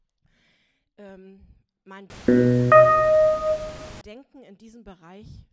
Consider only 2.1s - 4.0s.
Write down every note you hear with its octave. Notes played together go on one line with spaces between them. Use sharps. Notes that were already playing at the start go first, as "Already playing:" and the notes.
B2
D#5